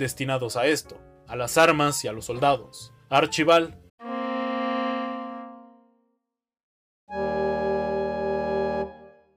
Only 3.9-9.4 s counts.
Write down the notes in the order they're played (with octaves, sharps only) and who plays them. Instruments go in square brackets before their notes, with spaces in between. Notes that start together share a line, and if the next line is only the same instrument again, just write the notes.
[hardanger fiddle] A#3 C4
[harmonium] D#2 G3 G#5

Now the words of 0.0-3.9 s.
destinados a esto, a las armas y a los soldados. Archibald,